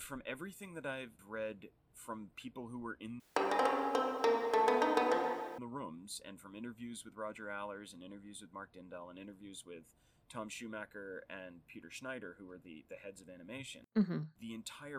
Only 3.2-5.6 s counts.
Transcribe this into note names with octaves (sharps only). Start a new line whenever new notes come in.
G3
G#3
C4
C#4
C4
A#3
A3
B3
D#4
B3
F3